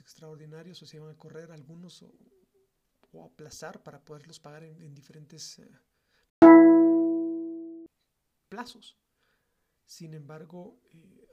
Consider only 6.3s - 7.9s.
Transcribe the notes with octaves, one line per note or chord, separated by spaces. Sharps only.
E4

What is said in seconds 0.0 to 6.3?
extraordinarios o se iban a correr algunos o, aplazar para poderlos pagar en, diferentes eh,